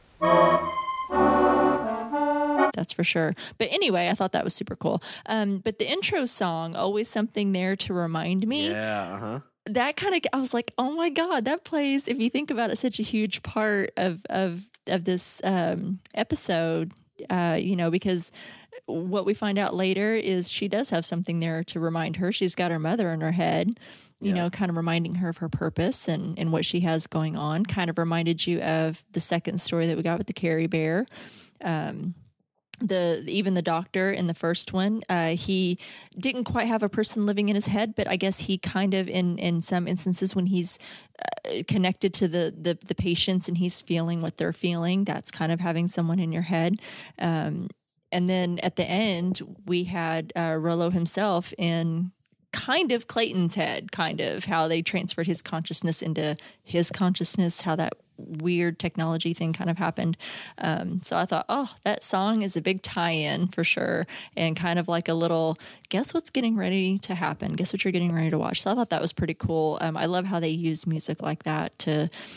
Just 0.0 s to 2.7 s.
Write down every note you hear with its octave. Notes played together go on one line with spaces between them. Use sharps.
E2 F3 E4 D#5 C#6
C6
D2 B3 C4 D4 F#4
A3 A#3
D4
C#4 F#4 D#5 F#5